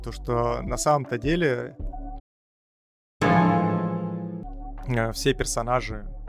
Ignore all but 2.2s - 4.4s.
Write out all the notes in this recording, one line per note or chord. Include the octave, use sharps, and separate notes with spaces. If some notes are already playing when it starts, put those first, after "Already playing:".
A2 E3 F3 G#3 A4 G#5